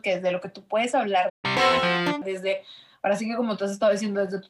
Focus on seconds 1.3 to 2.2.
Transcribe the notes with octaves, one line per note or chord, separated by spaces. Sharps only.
C3 G3
E2 A3 B3 C4 F#4 C5
F3
D4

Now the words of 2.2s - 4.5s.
desde, ahora sí que como tú has estado diciendo, desde tu